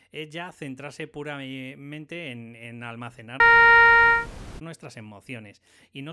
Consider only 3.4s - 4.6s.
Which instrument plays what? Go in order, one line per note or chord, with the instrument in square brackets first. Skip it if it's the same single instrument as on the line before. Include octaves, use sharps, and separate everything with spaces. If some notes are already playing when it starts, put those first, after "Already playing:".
Already playing: [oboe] A#4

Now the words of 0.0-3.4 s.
es ya centrarse puramente en, en almacenar